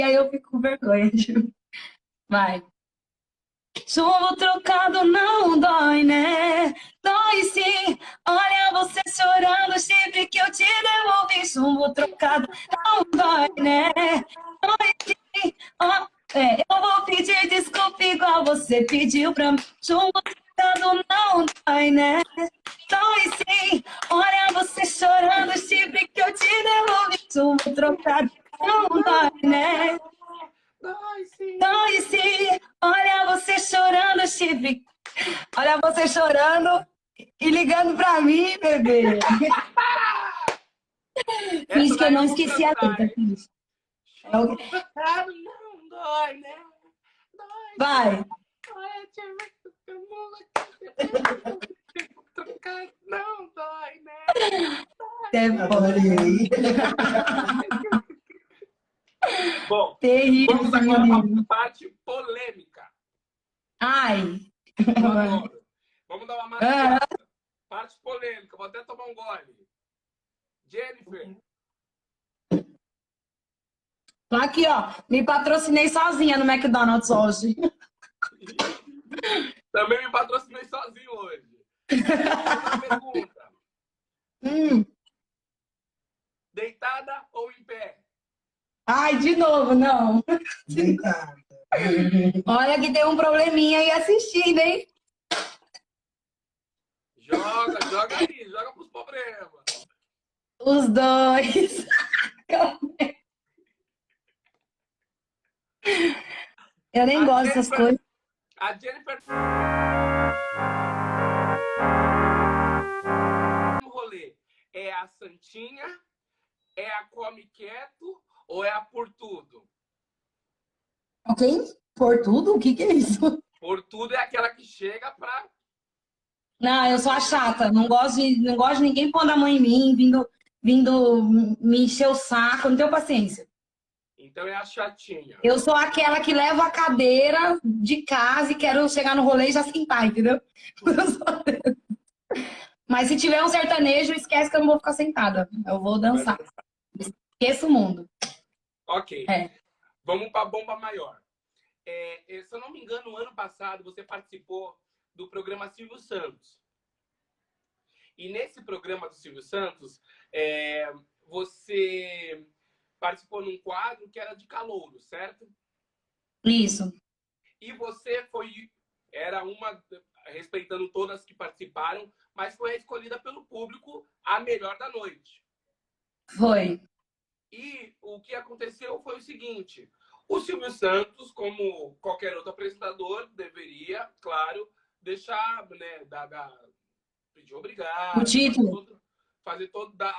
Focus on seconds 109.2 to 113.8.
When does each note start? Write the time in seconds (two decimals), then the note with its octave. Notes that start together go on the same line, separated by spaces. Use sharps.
109.28 D#2 D#3 A#3 C#4 G#4 C5
109.60 D#5 G5
109.91 C#5 F5
110.54 G#2 D#3 G3 C4
111.16 A#4 C#5
111.47 A#4 C#5
111.78 D#2 D#3 G3 A#3 C#4 G#4 C5
112.10 F4 G#4
112.41 G4
113.03 G2 F3 G#3 C#4 G4